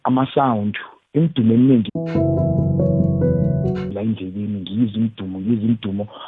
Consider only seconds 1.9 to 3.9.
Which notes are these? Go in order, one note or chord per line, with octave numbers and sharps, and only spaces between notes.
E3
F#1 E4
E2 E4
F#1 E4
E3 C#5
F#1
E2 B4
F#1
F#3 F#4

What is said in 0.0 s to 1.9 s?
ama sound imidumo eminingi